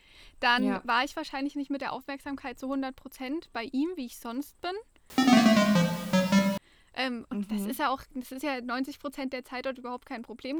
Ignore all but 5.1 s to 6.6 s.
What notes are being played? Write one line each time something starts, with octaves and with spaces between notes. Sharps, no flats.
C4
B3
A3
A#3
A3
G#3
F3
F#3
G3